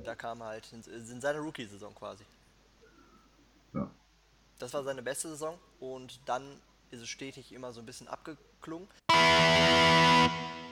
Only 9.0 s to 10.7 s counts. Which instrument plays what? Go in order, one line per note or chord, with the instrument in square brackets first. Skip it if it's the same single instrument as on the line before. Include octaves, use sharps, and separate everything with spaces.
[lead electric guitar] B3 E4